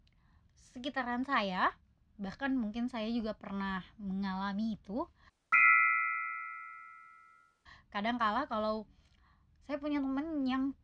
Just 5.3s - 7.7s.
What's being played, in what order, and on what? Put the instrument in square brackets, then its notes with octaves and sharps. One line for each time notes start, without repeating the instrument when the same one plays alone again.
[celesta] E6 F6 B6 C7 D7 D#7